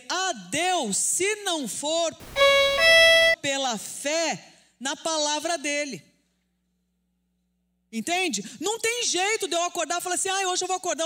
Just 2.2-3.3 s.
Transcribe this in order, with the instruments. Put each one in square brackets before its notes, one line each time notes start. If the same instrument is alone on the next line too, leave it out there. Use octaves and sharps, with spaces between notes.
[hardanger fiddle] C#5
E5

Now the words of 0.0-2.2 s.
a Deus se não for